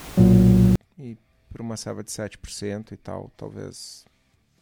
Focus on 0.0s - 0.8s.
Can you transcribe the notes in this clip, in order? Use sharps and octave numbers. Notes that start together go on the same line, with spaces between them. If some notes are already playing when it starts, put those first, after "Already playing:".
B1 A#2 F#3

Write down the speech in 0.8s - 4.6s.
e por uma serva de 7% e tal, talvez.